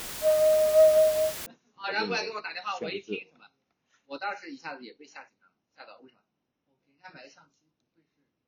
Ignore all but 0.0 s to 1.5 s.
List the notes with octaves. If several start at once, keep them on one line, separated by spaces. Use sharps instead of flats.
D#5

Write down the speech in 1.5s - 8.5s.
啊，然后过来给我打电话，我一听？我当时一下子也被吓紧张了，吓到为什么？我给人家买的相机不会是